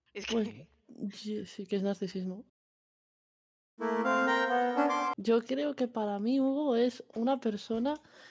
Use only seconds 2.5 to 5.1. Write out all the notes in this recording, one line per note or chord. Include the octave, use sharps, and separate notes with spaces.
A3 A#3 E4
C4 F5
A#4 G5 A#5
B3
C#4 D4
C6 D6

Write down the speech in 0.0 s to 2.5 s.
Es que... Pues sí, sí que es narcisismo.